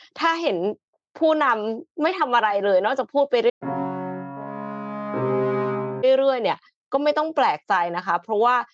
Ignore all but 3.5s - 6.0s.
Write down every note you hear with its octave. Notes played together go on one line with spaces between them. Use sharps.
C#3 F#3
G#3
C3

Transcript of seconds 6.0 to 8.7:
เรื่อยๆเนี่ยก็ไม่ต้องแปลกใจนะคะ เพราะว่า